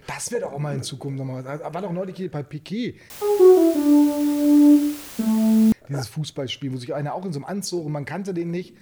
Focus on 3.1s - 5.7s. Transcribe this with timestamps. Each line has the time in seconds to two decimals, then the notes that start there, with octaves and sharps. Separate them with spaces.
3.21 G#4
3.39 F#4
3.57 E4
3.75 D4
5.19 A3